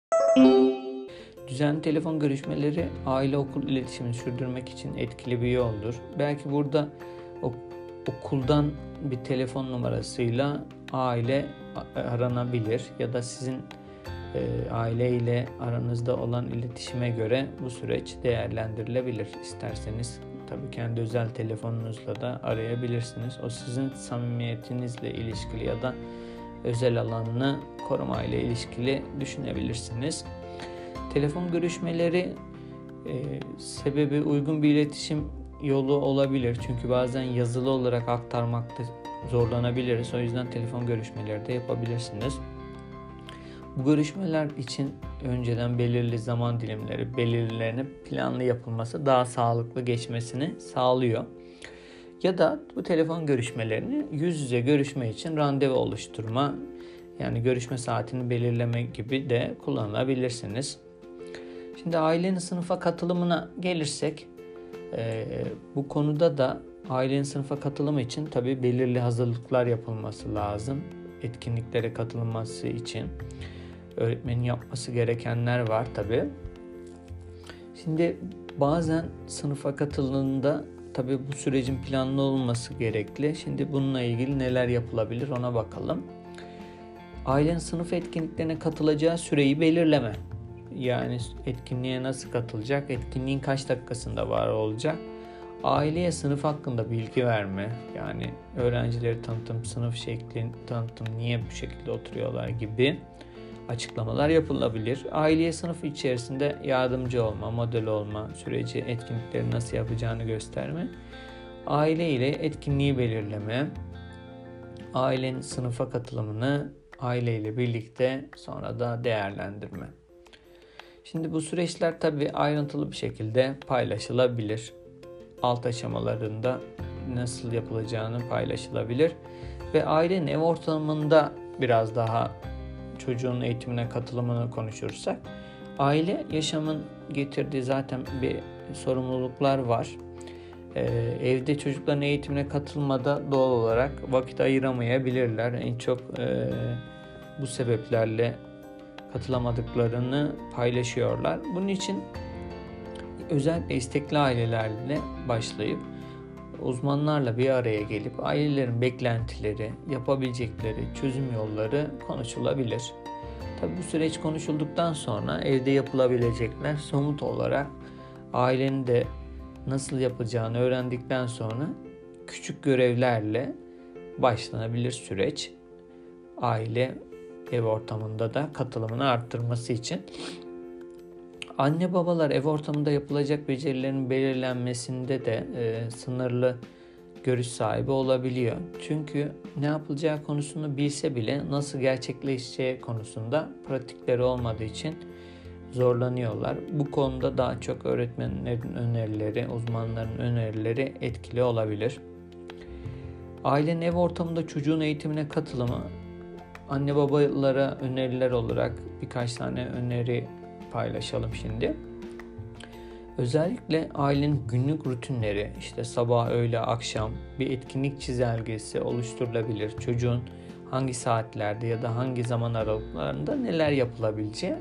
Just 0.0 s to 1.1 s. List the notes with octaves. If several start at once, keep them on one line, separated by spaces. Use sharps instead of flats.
E5
C#5
E5
C4
G4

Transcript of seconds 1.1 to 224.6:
Düzenli telefon görüşmeleri aile okul iletişimini sürdürmek için etkili bir yoldur. Belki burada okuldan bir telefon numarasıyla aile aranabilir ya da sizin e, aile ile aranızda olan iletişime göre bu süreç değerlendirilebilir. İsterseniz tabii kendi özel telefonunuzla da arayabilirsiniz. O sizin samimiyetinizle ilişkili ya da özel alanını koruma ile ilişkili düşünebilirsiniz. Telefon görüşmeleri e, sebebi uygun bir iletişim yolu olabilir. Çünkü bazen yazılı olarak aktarmakta zorlanabiliriz. O yüzden telefon görüşmeleri de yapabilirsiniz. Bu görüşmeler için önceden belirli zaman dilimleri, belirlilerine planlı yapılması daha sağlıklı geçmesini sağlıyor. Ya da bu telefon görüşmelerini yüz yüze görüşme için randevu oluşturma, yani görüşme saatini belirleme gibi de kullanabilirsiniz. Şimdi ailenin sınıfa katılımına gelirsek, e, bu konuda da ailenin sınıfa katılımı için tabi belirli hazırlıklar yapılması lazım. Etkinliklere katılması için öğretmenin yapması gerekenler var tabi. Şimdi bazen sınıfa katıldığında tabi bu sürecin planlı olması gerekli. Şimdi bununla ilgili neler yapılabilir ona bakalım. Ailenin sınıf etkinliklerine katılacağı süreyi belirleme. Yani etkinliğe nasıl katılacak, etkinliğin kaç dakikasında var olacak. Aileye sınıf hakkında bilgi verme. Yani öğrencileri tanıtım, sınıf şekli tanıtım, niye bu şekilde oturuyorlar gibi açıklamalar yapılabilir. Aileye sınıf içerisinde yardımcı olma, model olma süreci, etkinlikleri nasıl yapacağını gösterme. Aile ile etkinliği belirleme, ailenin sınıfa katılımını aile ile birlikte sonra da değerlendirme. Şimdi bu süreçler tabi ayrıntılı bir şekilde paylaşılabilir. Alt aşamalarında nasıl yapılacağını paylaşılabilir ve ailenin ev ortamında biraz daha çocuğun eğitimine katılımını konuşursak aile yaşamın getirdiği zaten bir sorumluluklar var. Ee, evde çocukların eğitimine katılmada doğal olarak vakit ayıramayabilirler. En çok e, bu sebeplerle katılamadıklarını paylaşıyorlar. Bunun için özellikle istekli ailelerle başlayıp uzmanlarla bir araya gelip ailelerin beklentileri, yapabilecekleri çözüm yolları konuşulabilir. Tabi bu süreç konuşulduktan sonra evde yapılabilecekler somut olarak ailenin de nasıl yapacağını öğrendikten sonra küçük görevlerle başlanabilir süreç. Aile ev ortamında da katılımını arttırması için Anne babalar ev ortamında yapılacak becerilerin belirlenmesinde de e, sınırlı görüş sahibi olabiliyor. Çünkü ne yapılacağı konusunu bilse bile nasıl gerçekleşeceği konusunda pratikleri olmadığı için zorlanıyorlar. Bu konuda daha çok öğretmenlerin önerileri, uzmanların önerileri etkili olabilir. Ailenin ev ortamında çocuğun eğitimine katılımı anne babalara öneriler olarak birkaç tane öneri paylaşalım şimdi. Özellikle ailenin günlük rutinleri, işte sabah, öğle, akşam bir etkinlik çizelgesi oluşturulabilir. Çocuğun hangi saatlerde ya da hangi zaman aralıklarında neler yapılabileceği.